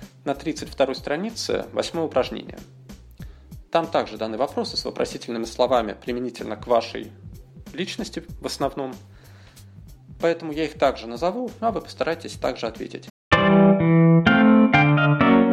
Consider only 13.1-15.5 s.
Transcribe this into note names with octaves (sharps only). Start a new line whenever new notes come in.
E3 G3 C5 D5
E3
A3 C4 F5 G5
D3 F5 G5
D#5 F5
F#3 A#3 C#4 D5 E5